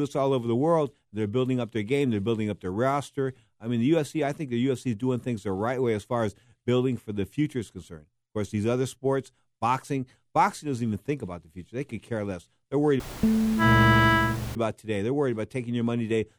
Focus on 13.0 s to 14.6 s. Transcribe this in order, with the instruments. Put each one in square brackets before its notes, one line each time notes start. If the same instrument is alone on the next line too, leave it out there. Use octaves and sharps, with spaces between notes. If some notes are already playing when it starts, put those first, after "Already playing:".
[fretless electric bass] A3
[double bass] C#2 A#2 [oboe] E4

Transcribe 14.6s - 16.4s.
about today. They're worried about taking your money today.